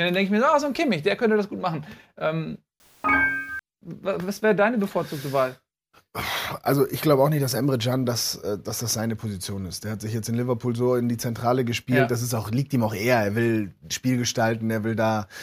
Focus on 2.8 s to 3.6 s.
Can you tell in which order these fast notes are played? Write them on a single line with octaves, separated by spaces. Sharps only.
D#6 C#7 G6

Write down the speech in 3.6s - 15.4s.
wa- was wäre deine bevorzugte Wahl? Also ich glaube auch nicht, dass Emre Can das, äh, dass das seine Position ist. Der hat sich jetzt in Liverpool so in die Zentrale gespielt. Ja. Das ist auch, liegt ihm auch eher. Er will Spiel gestalten, er will da,